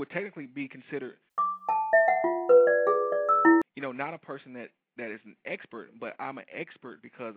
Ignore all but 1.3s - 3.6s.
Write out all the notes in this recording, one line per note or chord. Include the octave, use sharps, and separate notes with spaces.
D6
A5
E5
F#5
F4
B4
D5
G#4
D5
E6
E4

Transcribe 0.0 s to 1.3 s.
would technically be considered,